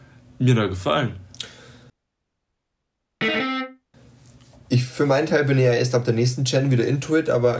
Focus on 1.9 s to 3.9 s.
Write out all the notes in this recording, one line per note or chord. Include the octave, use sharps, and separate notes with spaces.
A3
D#4
A3
C4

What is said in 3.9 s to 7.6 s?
Ich für meinen Teil bin ja erst ab der nächsten Gen wieder into it, aber